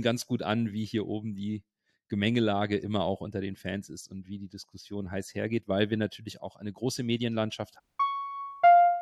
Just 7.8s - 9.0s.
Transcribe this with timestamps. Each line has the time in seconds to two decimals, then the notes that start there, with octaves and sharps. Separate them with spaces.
7.99 C#6
8.63 F5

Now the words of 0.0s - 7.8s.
ganz gut an, wie hier oben die Gemengelage immer auch unter den Fans ist und wie die Diskussion heiß hergeht, weil wir natürlich auch eine große Medienlandschaft